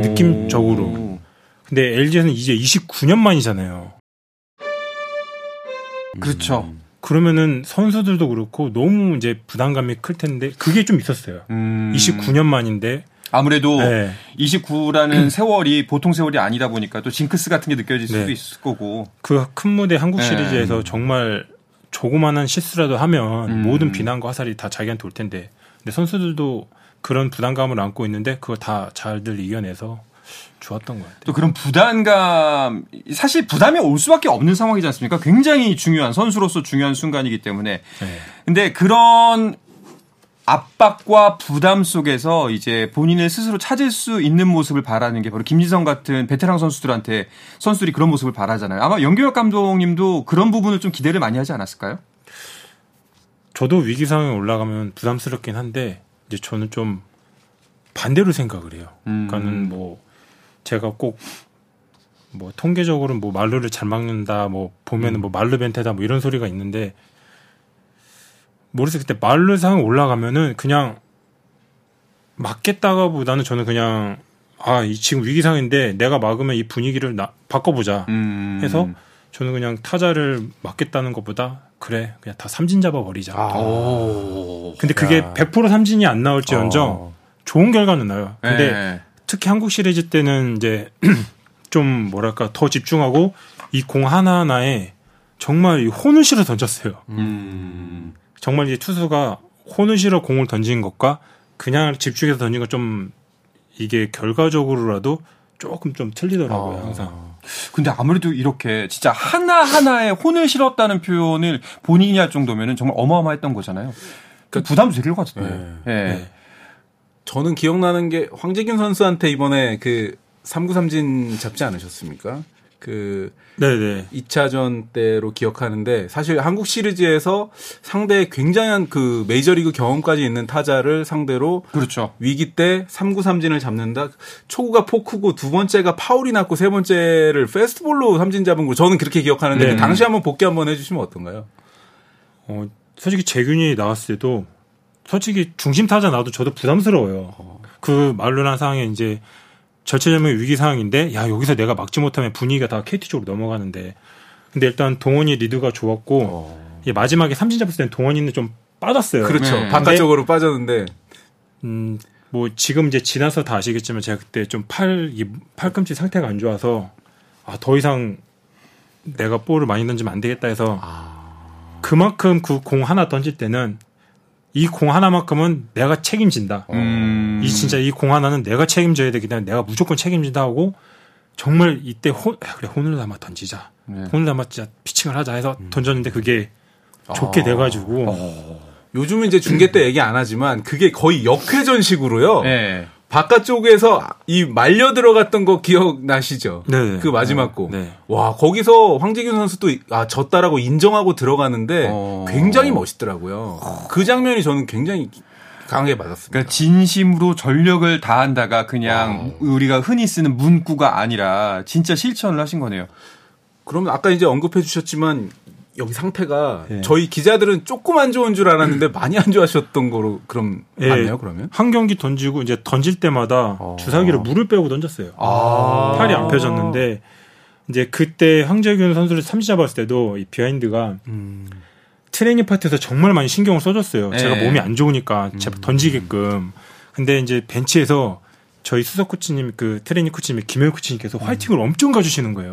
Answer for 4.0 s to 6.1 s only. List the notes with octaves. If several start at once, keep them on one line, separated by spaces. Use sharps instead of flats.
D5
C5